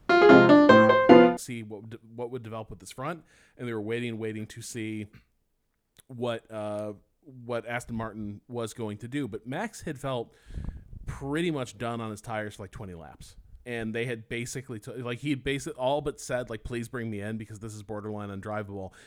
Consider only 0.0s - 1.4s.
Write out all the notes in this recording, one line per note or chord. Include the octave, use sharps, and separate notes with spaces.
F4
G#4
C3 F3 G#3 C4 F4
D4
A2 C5
C5
F3 B3 F4 F5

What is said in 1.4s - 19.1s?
to see what would- what would develop with this front and they were waiting and waiting to see what uh what Aston Martin was going to do. But Max had felt pretty much done on his tires for like 20 laps. And they had basically, t- like, he had basically all but said, like, please bring me in because this is borderline undrivable.